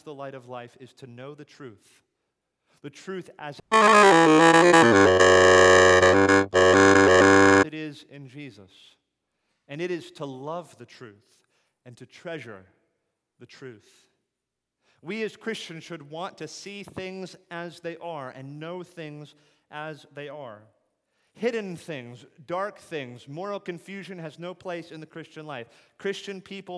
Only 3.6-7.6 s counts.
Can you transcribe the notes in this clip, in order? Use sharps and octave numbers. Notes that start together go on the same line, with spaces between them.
A3
G#3
A3
G#3
G3
E3
D#3
E3
E3
F3
E3
A#2
G2
F#2
F#2
F#2
G2
G2
F#2
G2
G2
F#2
G2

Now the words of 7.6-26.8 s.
it is in Jesus. And it is to love the truth and to treasure the truth. We as Christians should want to see things as they are and know things as they are. Hidden things, dark things, moral confusion has no place in the Christian life. Christian people